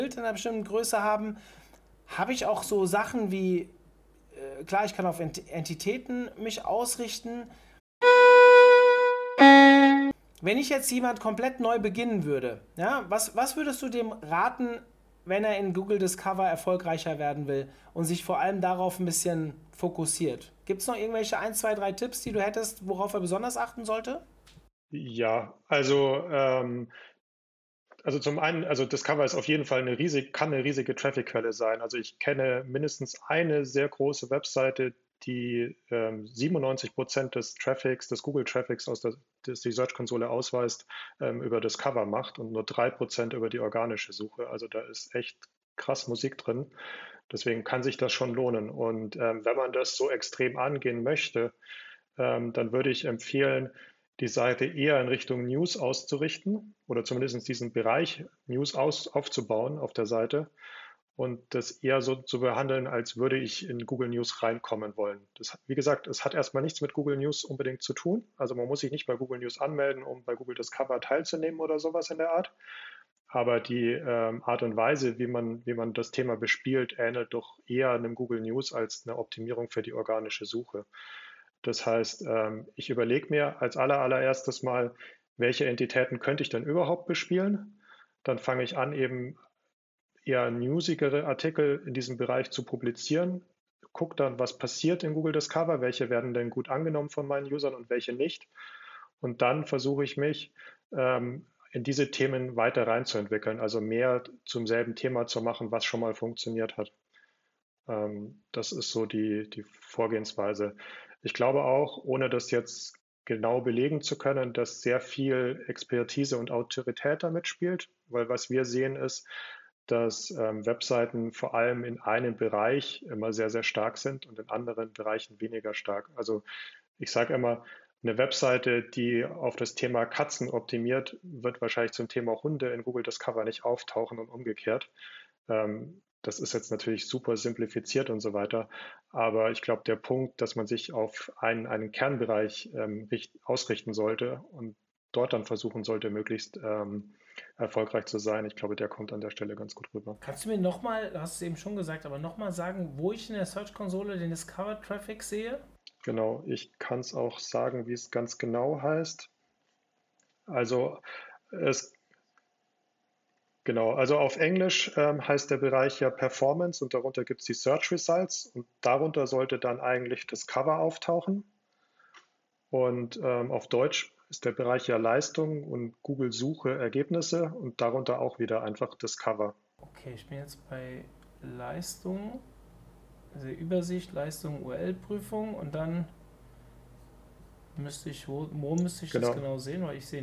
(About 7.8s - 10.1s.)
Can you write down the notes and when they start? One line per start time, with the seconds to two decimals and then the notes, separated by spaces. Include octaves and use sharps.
8.03 B4
9.38 C#4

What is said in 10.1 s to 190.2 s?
wenn ich jetzt jemand komplett neu beginnen würde, ja, was, was würdest du dem raten, wenn er in Google Discover erfolgreicher werden will und sich vor allem darauf ein bisschen fokussiert? Gibt es noch irgendwelche 1, 2, 3 Tipps, die du hättest, worauf er besonders achten sollte? Ja, also ähm, also zum einen, also Discover ist auf jeden Fall eine riesige, kann eine riesige Traffic-Quelle sein. Also ich kenne mindestens eine sehr große Webseite, die ähm, 97 Prozent des Traffics, des Google-Traffics aus der das die Search-Konsole ausweist, ähm, über Discover macht und nur drei Prozent über die organische Suche. Also da ist echt krass Musik drin. Deswegen kann sich das schon lohnen. Und ähm, wenn man das so extrem angehen möchte, ähm, dann würde ich empfehlen, die Seite eher in Richtung News auszurichten oder zumindest diesen Bereich News aus, aufzubauen auf der Seite und das eher so zu behandeln, als würde ich in Google News reinkommen wollen. Das, wie gesagt, es hat erstmal nichts mit Google News unbedingt zu tun. Also man muss sich nicht bei Google News anmelden, um bei Google Discover teilzunehmen oder sowas in der Art. Aber die ähm, Art und Weise, wie man, wie man das Thema bespielt, ähnelt doch eher einem Google News als eine Optimierung für die organische Suche. Das heißt, ähm, ich überlege mir als aller, allererstes mal, welche Entitäten könnte ich denn überhaupt bespielen? Dann fange ich an, eben eher newsigere Artikel in diesem Bereich zu publizieren. Guck dann, was passiert in Google Discover, welche werden denn gut angenommen von meinen Usern und welche nicht. Und dann versuche ich mich ähm, in diese Themen weiter reinzuentwickeln, also mehr zum selben Thema zu machen, was schon mal funktioniert hat. Ähm, das ist so die, die Vorgehensweise. Ich glaube auch, ohne das jetzt genau belegen zu können, dass sehr viel Expertise und Autorität damit spielt, weil was wir sehen ist, dass ähm, Webseiten vor allem in einem Bereich immer sehr, sehr stark sind und in anderen Bereichen weniger stark. Also ich sage immer, eine Webseite, die auf das Thema Katzen optimiert, wird wahrscheinlich zum Thema Hunde in Google Discover nicht auftauchen und umgekehrt. Ähm, das ist jetzt natürlich super simplifiziert und so weiter. Aber ich glaube, der Punkt, dass man sich auf einen, einen Kernbereich ähm, richt, ausrichten sollte und dort dann versuchen sollte, möglichst ähm, erfolgreich zu sein, ich glaube, der kommt an der Stelle ganz gut rüber. Kannst du mir nochmal, du hast es eben schon gesagt, aber nochmal sagen, wo ich in der Search-Konsole den Discover-Traffic sehe? Genau, ich kann es auch sagen, wie es ganz genau heißt. Also es genau, also auf Englisch ähm, heißt der Bereich ja Performance und darunter gibt es die Search Results und darunter sollte dann eigentlich das Cover auftauchen. Und ähm, auf Deutsch ist der Bereich ja Leistung und Google Suche Ergebnisse und darunter auch wieder einfach das Cover. Okay, ich bin jetzt bei Leistung also Übersicht, Leistung, URL-Prüfung und dann müsste ich, wo, wo müsste ich genau. das genau sehen, weil ich sehe